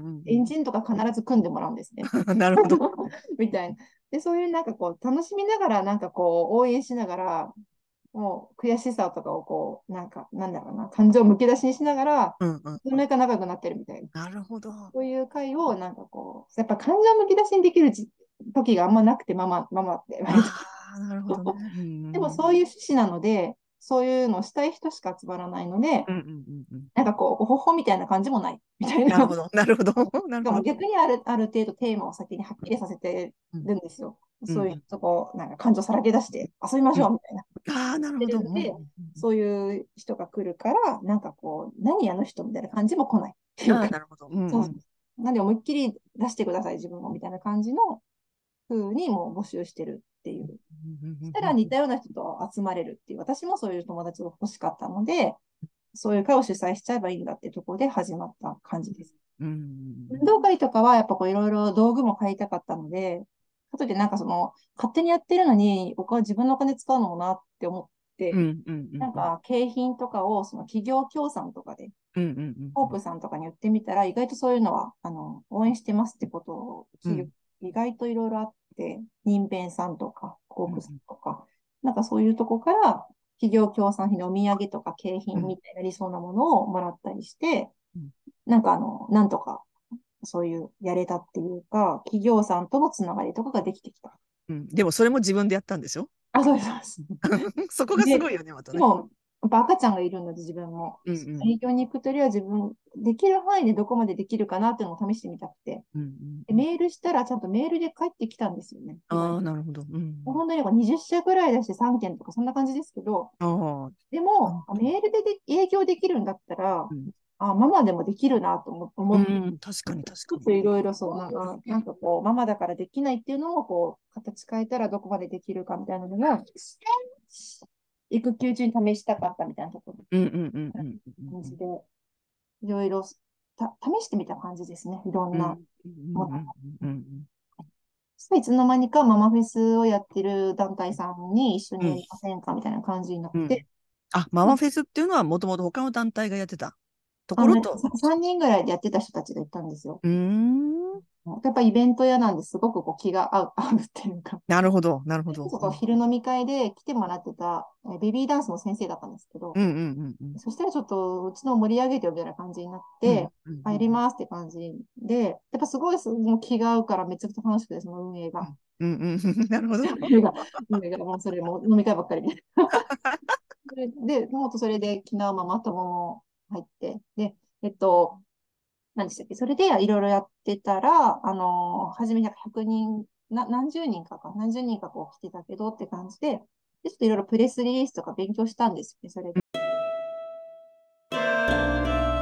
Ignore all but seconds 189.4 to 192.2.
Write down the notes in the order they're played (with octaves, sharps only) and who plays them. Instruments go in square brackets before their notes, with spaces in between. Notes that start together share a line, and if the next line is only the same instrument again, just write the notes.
[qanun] E5
[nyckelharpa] A#3 C5 [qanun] D5 E5
[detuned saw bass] B1 [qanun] D4 F5
[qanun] D5 [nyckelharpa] E5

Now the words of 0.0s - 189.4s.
エンジンとか必ず組んでもらうんですね。うん。なるほど。みたいな。で、そういうなんかこう、楽しみながら、なんかこう、応援しながら、もう悔しさとかをこう、なんか、なんだろうな、感情をむき出しにしながら、うんうん。そのか仲良くなってるみたいな。なるほど。そういう会を、なんかこう、やっぱ感情むき出しにできるじ時があんまなくて、ママ、ママって。ああ、なるほどね。うんでもそういう趣旨なので、そういうのをしたい人しか集まらないので、うんうんうんうん。なんかこう、ごほほみたいな感じもない。みたいな。なるほど。なるほど。なるほど。逆にあるある程度テーマを先にはっきりさせてるんですよ。うんそういうとこ、なんか感情さらけ出して遊びましょうみたいな。ああ、なるほど。でそういう人が来るから、なんかこう、何あの人みたいな感じも来ないっていうか。なるほど。うんうんそうなんで思いっきり出してください、自分もみたいな感じの風にもう募集してるっていう。そしたら似たような人と集まれるっていう、私もそういう友達が欲しかったので、そういう会を主催しちゃえばいいんだってところで始まった感じです。運動会とかはやっぱこういろいろ道具も買いたかったので、後でなんかその勝手にやってるのに僕は自分のお金使うのもなって思って、うんうんうんうん。なんか景品とかをその企業協賛とかで、うんうんうん。ホープさんとかに言ってみたら、意外とそういうのは、あの、応援してますってことを聞い、意外といろいろあって、人弁さんとか、ホープさんとか、なんかそういうとこから、企業協賛費のお土産とか景品みたいな理想なものをもらったりして、うんなんかあの、なんとか、そういうやれたっていうか、企業さんとのつながりとかができてきた。うんでもそれも自分でやったんでしょ？あ、そうです、そうです。そこがすごいよね、またね。でも、やっぱ赤ちゃんがいるので自分も。うんうん営業に行くとりは自分、できる範囲でどこまでできるかなっていうのを試してみたくて。うんうんでメールしたらちゃんとメールで帰ってきたんですよね。ああ、なるほど。うん。本当になんか20社ぐらい出して3件とかそんな感じですけど、ああ、でも、あメールでで営業できるんだったら、うん あ、ママでもできるなと思思って、うん、確かに確ちょかに。っといろいろそうなんか、なんかこう、ママだからできないっていうのも、こう、形変えたらどこまでできるかみたいなのが、育休中に試したかったみたいなところ。うんうんうんうんうん感じで、いろいろた試してみた感じですね、いろんうんな。うんうんうんうんいつの間にかママフェスをやってる団体さんに一緒にやりませんかみたいな感じになって、うん。あ、ママフェスっていうのはもともと他の団体がやってた？ところと。3人ぐらいでやってた人たちがいたんですよ。うーん。やっぱイベント屋なんですごくこう気が合う、 合うっていうか、なるほど、なるほど。そこ昼飲み会で来てもらってたえベビーダンスの先生だったんですけど、うんうんうんうん。そしたらちょっとうちの盛り上げてよみたいな感じになって、うんうんあやりますって感じで、やっぱすごいすもう気が合うからめちゃくちゃ楽しくて、その運営が。うんうん。なるほど。運営が、運営がもうそれも飲み会ばっかりみたいな。それで、もっとそれで昨日ママ友も入って、で、えっと、何でしたっけ？それでいろいろやってたら、あのー初め100人、な、何十人かか、何十人かこう来てたけどって感じで、で、ちょっといろいろプレスリリースとか勉強したんですよね、それで。